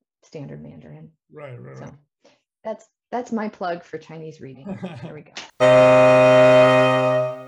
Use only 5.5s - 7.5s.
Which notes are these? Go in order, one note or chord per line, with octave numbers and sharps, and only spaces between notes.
C3 D#5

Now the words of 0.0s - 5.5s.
standard Mandarin. Right, right, So right. that's that's my plug for Chinese reading. There we go.